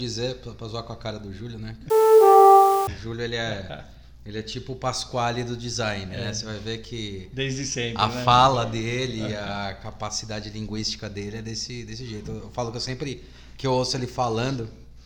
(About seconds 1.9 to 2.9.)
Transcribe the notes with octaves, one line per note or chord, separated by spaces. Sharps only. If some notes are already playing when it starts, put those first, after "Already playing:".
Already playing: A4
G4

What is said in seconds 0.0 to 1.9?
dizer, pra zoar com a cara do Júlio, né? Que